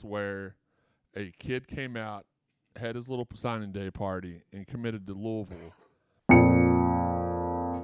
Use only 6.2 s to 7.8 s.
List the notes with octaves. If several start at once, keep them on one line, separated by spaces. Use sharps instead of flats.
F2 A#2 C#7